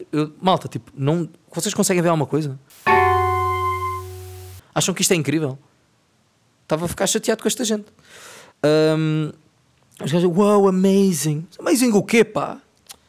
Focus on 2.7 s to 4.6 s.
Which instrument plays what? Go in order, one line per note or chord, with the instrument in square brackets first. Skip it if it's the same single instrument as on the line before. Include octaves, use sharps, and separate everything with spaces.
[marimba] F#2 [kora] F#4 [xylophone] G4 A5 C#7 [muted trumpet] C6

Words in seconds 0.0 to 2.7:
Eu, malta, tipo, não, vocês conseguem ver alguma coisa?